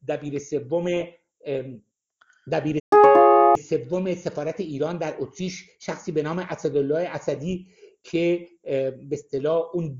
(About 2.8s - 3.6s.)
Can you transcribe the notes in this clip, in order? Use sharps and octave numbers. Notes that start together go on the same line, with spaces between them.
G#4
C#5
F4